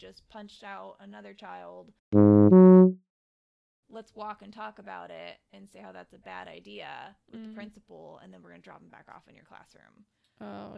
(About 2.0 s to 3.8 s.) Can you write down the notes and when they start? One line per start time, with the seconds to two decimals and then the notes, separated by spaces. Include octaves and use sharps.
2.14 G#2
2.51 F#3